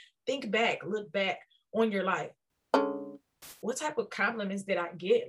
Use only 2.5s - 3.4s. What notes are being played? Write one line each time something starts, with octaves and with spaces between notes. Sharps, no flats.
D3 G#3 C#4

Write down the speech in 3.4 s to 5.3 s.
What type of compliments did I get?